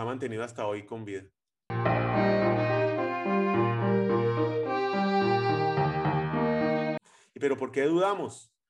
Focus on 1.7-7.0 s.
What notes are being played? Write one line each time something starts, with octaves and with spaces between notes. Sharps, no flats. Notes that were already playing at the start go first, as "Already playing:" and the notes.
Already playing: A#2 F3 G4
A#1
G3 D#4
A#2
D#4
G4
C4 F4
G3
A#2
G3 A#4
A#2
D#4
C4 G4
G3
A#2
D#3
D#2
D#2
A#3 D#4
D#3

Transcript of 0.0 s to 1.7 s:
mantenido hasta hoy con vida.